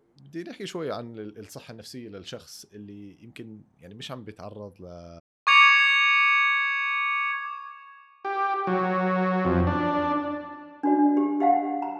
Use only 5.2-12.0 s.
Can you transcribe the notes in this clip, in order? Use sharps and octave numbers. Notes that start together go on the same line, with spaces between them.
C#6 D6 G#6 C#7 F7
G4
F#3
F2
D4
D4 F#4 D5
G4
G4 F5 F#5
A#5